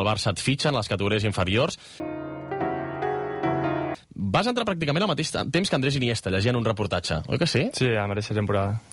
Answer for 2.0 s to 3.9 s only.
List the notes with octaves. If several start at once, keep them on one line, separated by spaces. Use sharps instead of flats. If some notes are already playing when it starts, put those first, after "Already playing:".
Already playing: F#1 E2 C#3 D#4 F4
G4
F#1 E2 C#3 E4 F#4
F#4 G#4
F#1 E2 C#3 E4 F#4
D#4 F4